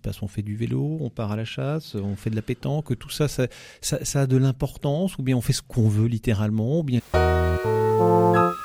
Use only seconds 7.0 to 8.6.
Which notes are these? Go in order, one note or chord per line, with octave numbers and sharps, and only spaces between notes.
E2 F#4 A#4 D#5
A2 A4
F3
D#6 E6 G#6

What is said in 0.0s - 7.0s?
passe? On fait du vélo, on part à la chasse, on fait de la pétanque, tout ça, ça, ça, ça a de l'importance, ou bien on fait ce qu'on veut littéralement, ou bien